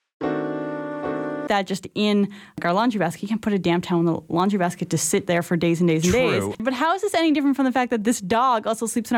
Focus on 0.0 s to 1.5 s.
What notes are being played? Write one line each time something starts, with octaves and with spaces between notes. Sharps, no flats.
D#3 A3 C4 D4 F#4
D#3 A3 C4 F#4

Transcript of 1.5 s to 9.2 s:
that just in like our laundry basket. You can't put a damp towel in the laundry basket to sit there for days and days and True. days. But how is this any different from the fact that this dog also sleeps in